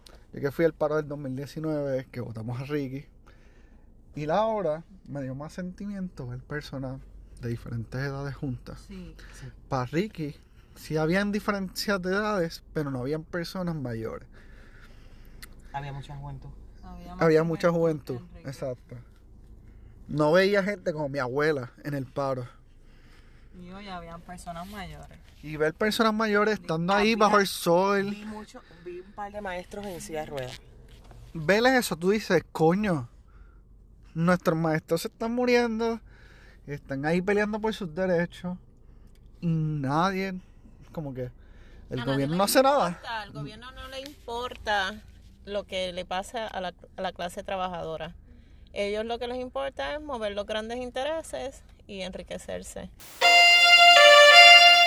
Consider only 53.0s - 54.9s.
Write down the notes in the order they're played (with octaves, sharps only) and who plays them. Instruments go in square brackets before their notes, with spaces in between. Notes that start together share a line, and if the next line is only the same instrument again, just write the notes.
[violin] F5
D5
F5